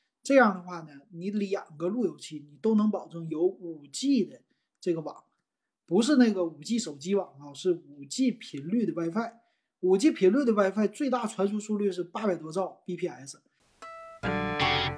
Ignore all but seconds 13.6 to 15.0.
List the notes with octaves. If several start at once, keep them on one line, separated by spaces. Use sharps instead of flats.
E5
A#1 D3 F#3 G3 F5
F1 C#3 F#4 G4 A4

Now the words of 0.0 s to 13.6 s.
这样的话呢，你两个路由器你都能保证有五 G 的 这个网，不是那个五 G 手机网啊，是五 G 频率的 WiFi。五 G 频率的 WiFi 最大传输速率是八百多兆 bps，